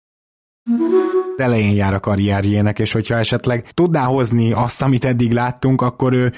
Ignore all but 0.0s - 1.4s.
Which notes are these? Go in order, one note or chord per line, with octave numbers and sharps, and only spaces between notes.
A#3
E4
F#4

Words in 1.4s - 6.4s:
elején jár a karrierjének, és hogyha esetleg tudná hozni azt, amit eddig láttunk, akkor ő